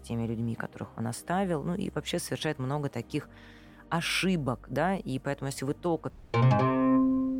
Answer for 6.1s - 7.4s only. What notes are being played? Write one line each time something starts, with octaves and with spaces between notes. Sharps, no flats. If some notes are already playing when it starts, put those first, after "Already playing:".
A#2
C3
G#2
C3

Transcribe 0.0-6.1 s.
теми людьми, которых он оставил, ну и вообще совершает много таких ошибок, да, и поэтому, если вы только